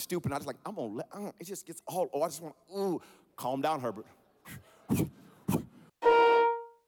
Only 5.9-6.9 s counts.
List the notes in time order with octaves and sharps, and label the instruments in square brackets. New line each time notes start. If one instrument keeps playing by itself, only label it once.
[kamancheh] A#4